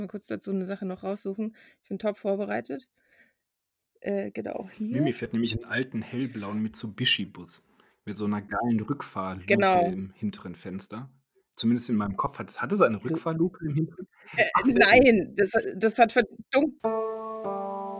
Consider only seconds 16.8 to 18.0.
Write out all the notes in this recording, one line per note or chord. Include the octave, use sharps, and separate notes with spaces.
A3
G3